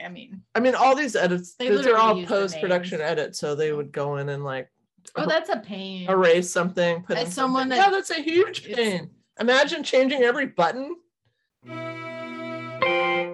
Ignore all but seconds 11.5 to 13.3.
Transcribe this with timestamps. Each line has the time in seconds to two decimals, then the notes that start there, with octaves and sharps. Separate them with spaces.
11.66 B2 E4
12.82 F3 B4 C5 G5